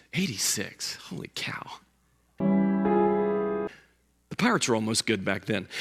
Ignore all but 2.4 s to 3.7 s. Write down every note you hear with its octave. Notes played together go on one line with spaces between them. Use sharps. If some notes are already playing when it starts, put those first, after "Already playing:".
Already playing: E3 G3 C#4 E4 G4
F4 G#4